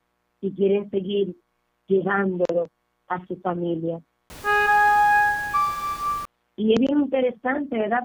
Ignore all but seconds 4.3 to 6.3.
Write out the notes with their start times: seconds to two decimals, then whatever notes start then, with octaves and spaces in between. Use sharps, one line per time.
4.45 G#4
4.68 G#5
5.54 D6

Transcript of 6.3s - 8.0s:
Y es bien interesante, ¿verdad?